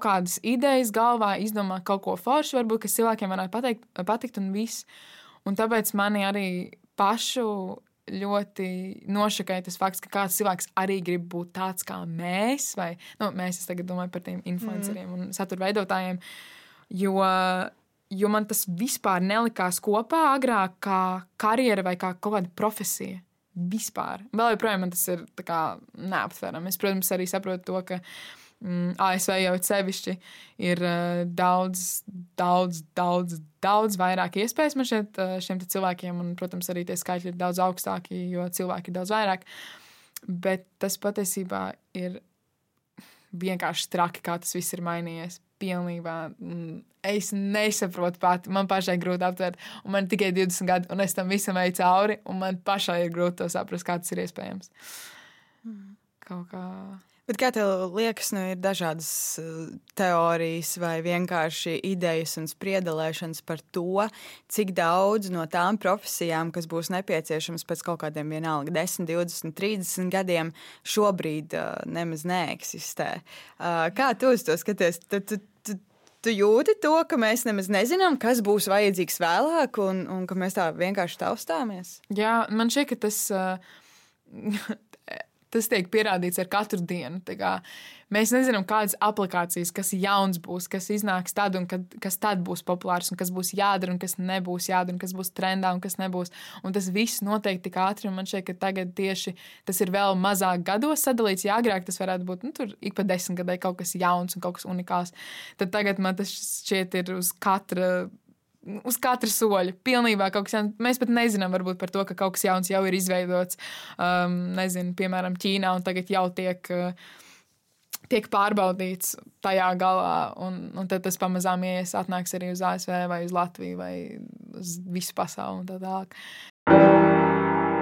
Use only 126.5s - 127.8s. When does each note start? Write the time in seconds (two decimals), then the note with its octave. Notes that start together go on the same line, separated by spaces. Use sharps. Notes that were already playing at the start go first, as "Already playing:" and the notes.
126.67 F#2 E3 G3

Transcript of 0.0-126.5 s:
kādas idejas galvā, izdomā kaut ko foršu, varbūt, kas cilvēkiem varētu pateikt, patikt, un viss. Un tāpēc mani arī pašu ļoti nošakēja tas fakts, ka kāds cilvēks arī grib būt tāds kā mēs, vai nu, mēs, tagad domāju par tiem influenceriem mm. un satura veidotājiem. Jo jo man tas vispār nelikās kopā agrāk kā karjera vai kā kaut kāda profesija. Vispār. Vēl joprojām man tas ir neaptverami. Es, protams, arī saprotu to, ka ASV jau sevišķi ir uh, daudz, daudz, daudz, daudz vairāk iespējas man šeit, uh, šiem cilvēkiem, un, protams, arī tie skaitļi ir daudz augstāki, jo cilvēki ir daudz vairāk. Bet tas patiesībā ir vienkārši traki, kā tas viss ir mainījies pilnībā. Mm, es nesaprotu pati, man pašai grūti aptvert, un man tikai 20 gadi, un es tam visam eju cauri, un man pašai ir grūti to saprast, kā tas ir iespējams. Mm. Kaut kā. Bet kā tev liekas, nu, ir dažādas uh, teorijas vai vienkārši idejas un spriedelēšanas par to, cik daudz no tām profesijām, kas būs nepieciešamas pēc kaut kādiem vienalga 10, 20, 30 gadiem, šobrīd uh, nemaz neeksistē. Uh, kā tu uz to skaties? Tu, tu, tu, tu jūti to, ka mēs nemaz nezinām, kas būs vajadzīgs vēlāk, un, un ka mēs tā vienkārši taustāmies? Jā, man šķiet, ka tas. Uh, tas tiek pierādīts ar katru dienu. Mēs nezinām, kādas aplikācijas, kas jauns būs, kas iznāks tad, un kad, kas tad būs populārs, un kas būs jādara, un kas nebūs jādara, un kas būs trendā, un kas nebūs. Un tas viss notiek tik ātri, un man šķiet, ka tagad tieši tas ir vēl mazāk gados sadalīts. Ja agrāk tas varētu būt nu, ik pa desmit gadiem kaut kas jauns un kaut kas unikāls, tad tagad man tas šķiet ir uz katra uz katra soļa. Pilnībā kaut kas jauns. Mēs pat nezinām par to, ka kaut kas jauns jau ir izveidots. Um, nezinu, piemēram, Ķīnā, un tagad jau tiek. Uh, Tiek pārbaudīts tajā galā, un, un tad tas pamazām ies, atnāks arī uz ASV, vai uz Latviju, vai uz visu pasauli. Tā tālāk.